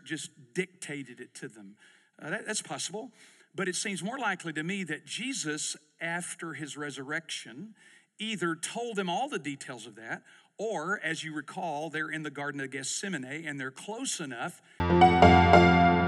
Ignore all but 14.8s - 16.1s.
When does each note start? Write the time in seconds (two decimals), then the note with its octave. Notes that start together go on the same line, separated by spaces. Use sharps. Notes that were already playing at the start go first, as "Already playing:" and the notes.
Already playing: F2
14.90 F3
15.01 F#5
15.22 F2 F5
15.53 F3 F5